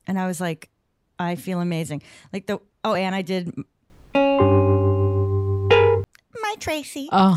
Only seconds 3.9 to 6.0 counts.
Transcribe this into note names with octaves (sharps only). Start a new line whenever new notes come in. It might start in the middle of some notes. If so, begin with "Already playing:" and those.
C#4
G2 G4 C6
G#4 A#4 B4